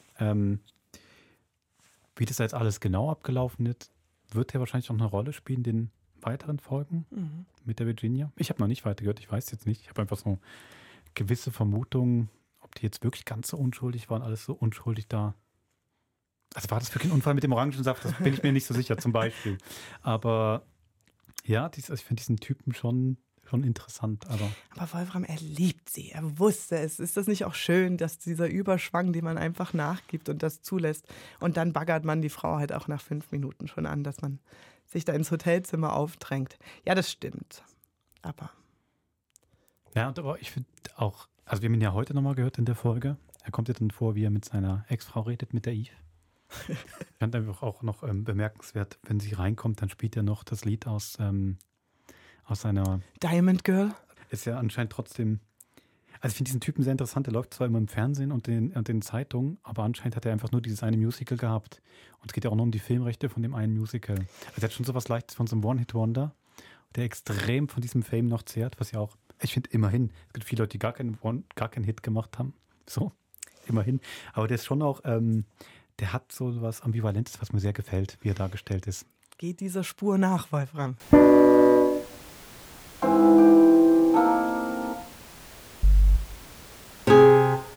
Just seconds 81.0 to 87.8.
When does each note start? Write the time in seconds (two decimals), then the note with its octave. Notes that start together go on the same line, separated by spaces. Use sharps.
81.13 B2 D4
83.02 G#2 E3 C4
83.38 G4
84.14 A#3 D#4 A4
85.83 G1
87.07 C3 G#4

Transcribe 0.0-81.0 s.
Ähm, wie das jetzt alles genau abgelaufen ist, wird ja wahrscheinlich auch eine Rolle spielen in den weiteren Folgen Mhm. mit der Virginia. Ich habe noch nicht weitergehört, ich weiß jetzt nicht. Ich habe einfach so gewisse Vermutungen, ob die jetzt wirklich ganz so unschuldig waren, alles so unschuldig da. Also war das wirklich ein Unfall mit dem Orangensaft? Das bin ich mir nicht so sicher, zum Beispiel. Aber ja, dies, also ich finde diesen Typen schon, schon interessant. Aber Aber Wolfram, er liebt sie. Er wusste es. Ist das nicht auch schön, dass dieser Überschwang, den man einfach nachgibt und das zulässt? Und dann baggert man die Frau halt auch nach fünf Minuten schon an, dass man sich da ins Hotelzimmer aufdrängt. Ja, das stimmt. Aber ja, und aber ich finde auch, also wir haben ihn ja heute nochmal gehört in der Folge. Er kommt ja dann vor, wie er mit seiner Ex-Frau redet, mit der Eve. Ich fand einfach auch noch ähm, bemerkenswert, wenn sie reinkommt, dann spielt er noch das Lied aus, ähm, aus seiner Diamond Girl. ist ja anscheinend trotzdem. Also ich finde diesen Typen sehr interessant. Der läuft zwar immer im Fernsehen und in, und in Zeitungen, aber anscheinend hat er einfach nur dieses eine Musical gehabt. Und es geht ja auch nur um die Filmrechte von dem einen Musical. Also er hat schon so was Leichtes von so einem One-Hit-Wonder, der extrem von diesem Fame noch zehrt, was ja auch, ich finde immerhin, es gibt viele Leute, die gar keinen, One, gar keinen Hit gemacht haben. So, immerhin. Aber der ist schon auch, ähm, der hat so was Ambivalentes, was mir sehr gefällt, wie er dargestellt ist. Geht dieser Spur nach, Wolfram.